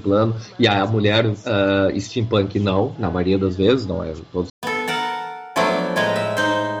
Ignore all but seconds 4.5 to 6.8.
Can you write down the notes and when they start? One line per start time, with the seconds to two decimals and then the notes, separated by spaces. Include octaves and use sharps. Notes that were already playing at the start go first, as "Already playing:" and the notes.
4.63 B3 A4
4.88 A#4 F#5 A5
5.56 F3 F#3 A3 B3 D4 E4
5.96 A2 G#3 B4 A#5
6.16 E5
6.37 D#4 C5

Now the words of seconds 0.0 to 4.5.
plano, e a mulher uh, steampunk não, na maioria das vezes, não é em todos